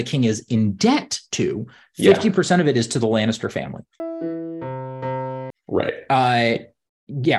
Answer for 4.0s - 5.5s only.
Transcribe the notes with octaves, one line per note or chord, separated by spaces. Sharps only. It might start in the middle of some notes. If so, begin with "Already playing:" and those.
Already playing: E4
E3
C3
C3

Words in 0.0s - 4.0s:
the king is in debt to, 50% yeah. of it is to the Lannister family.